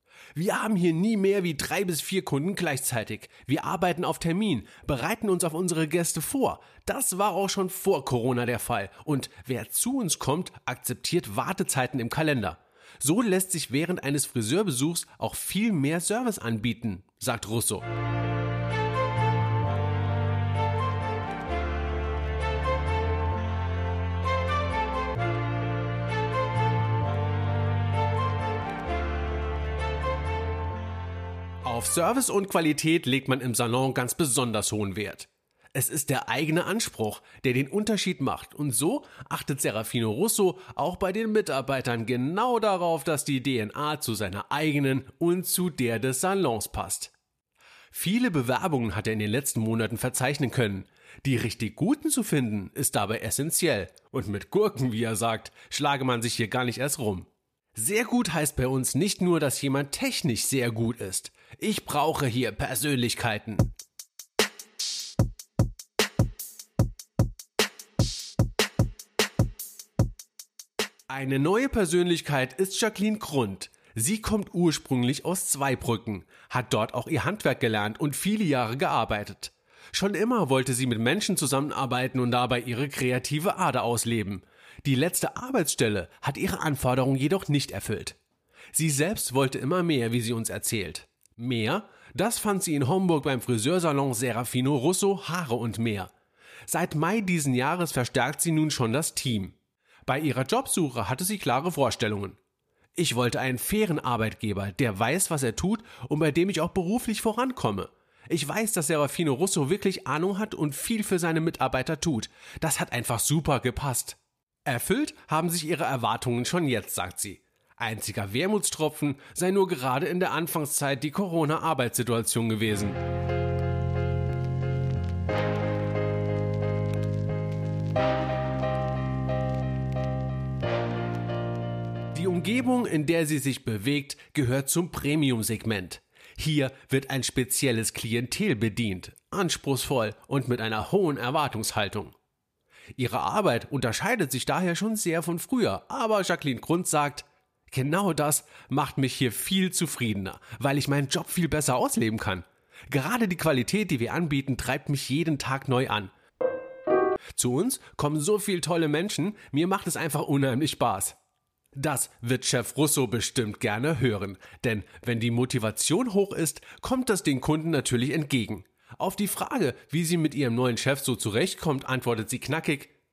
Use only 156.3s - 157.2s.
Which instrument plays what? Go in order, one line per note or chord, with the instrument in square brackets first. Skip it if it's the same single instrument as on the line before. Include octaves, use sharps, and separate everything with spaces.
[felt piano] C5
[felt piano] F#4 G4 [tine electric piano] D#5